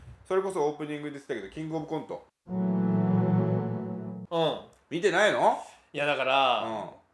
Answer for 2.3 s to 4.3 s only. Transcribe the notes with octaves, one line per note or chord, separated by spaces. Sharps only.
A#2 E3 F#3 A3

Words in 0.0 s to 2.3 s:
それこそオープニングで言ってたけどキングオブコント。